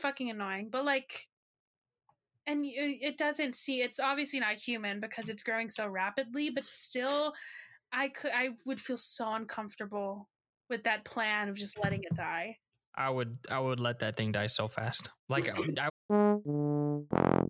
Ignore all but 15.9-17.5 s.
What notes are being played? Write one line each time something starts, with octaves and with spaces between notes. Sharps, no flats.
G#3
D3
F1